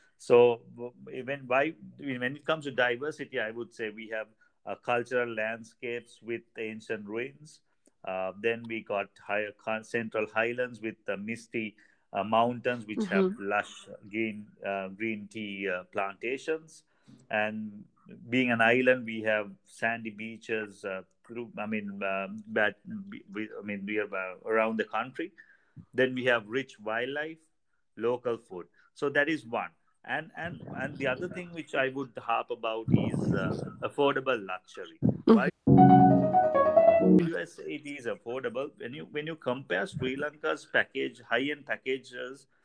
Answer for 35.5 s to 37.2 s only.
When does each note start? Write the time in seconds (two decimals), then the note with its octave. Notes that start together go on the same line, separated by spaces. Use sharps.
35.67 C#2 C3 F#3 C#4
35.78 F#5
35.89 F#5
35.99 F#5
36.10 D#5
36.22 D#5
36.33 F#5
36.43 D#5
36.54 C#5
36.65 D#5
36.76 E5
36.87 E5
36.99 D#3 F#3 A3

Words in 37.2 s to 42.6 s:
do i say it is affordable when you when you compare sri lanka's package high end packages